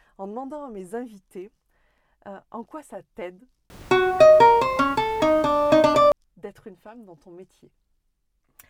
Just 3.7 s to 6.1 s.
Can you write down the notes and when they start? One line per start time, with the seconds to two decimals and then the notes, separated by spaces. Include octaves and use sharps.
3.91 F#4
4.20 D#5
4.40 A#4
4.61 C5
4.79 C#4
4.97 A4
5.22 D#4
5.44 D4
5.72 D#4
5.84 D4
5.96 D5